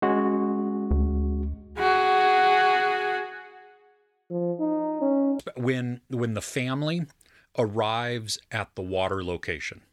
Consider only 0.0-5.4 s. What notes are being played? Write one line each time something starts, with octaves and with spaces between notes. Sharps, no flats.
G#3 C#4 F#4
D2
F#4 G#4
F3
D#4
C#4